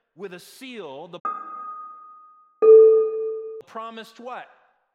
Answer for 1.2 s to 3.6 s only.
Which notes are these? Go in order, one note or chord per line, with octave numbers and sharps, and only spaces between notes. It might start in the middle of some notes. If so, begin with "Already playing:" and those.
D#6
A4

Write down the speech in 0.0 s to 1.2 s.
with a seal, the